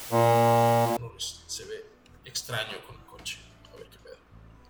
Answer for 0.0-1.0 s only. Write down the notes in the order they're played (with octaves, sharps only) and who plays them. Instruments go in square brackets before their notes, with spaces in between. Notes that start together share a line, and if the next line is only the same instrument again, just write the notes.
[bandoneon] A#2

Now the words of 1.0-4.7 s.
Norris se ve extraño con el coche.